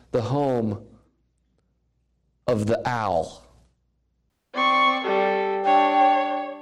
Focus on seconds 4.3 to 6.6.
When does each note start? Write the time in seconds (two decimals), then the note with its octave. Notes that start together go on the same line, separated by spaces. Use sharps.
4.55 C4 D5 C#6
5.04 G3 A4
5.65 D4 C#5 G5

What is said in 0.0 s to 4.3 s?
the home of the owl.